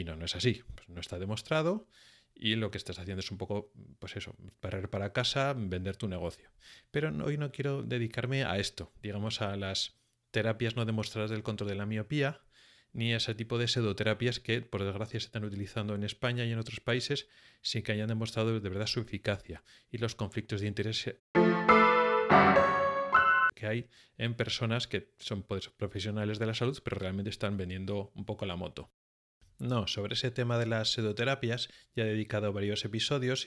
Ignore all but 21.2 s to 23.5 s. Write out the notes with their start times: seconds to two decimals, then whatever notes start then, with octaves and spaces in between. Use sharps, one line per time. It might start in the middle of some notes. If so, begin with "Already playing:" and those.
21.35 F3 A3
21.68 A3 B4 D6 E6 C7
22.30 G1 F#2 G3 E5 F#5 D6
22.56 C#5
23.13 C6 E6 F#6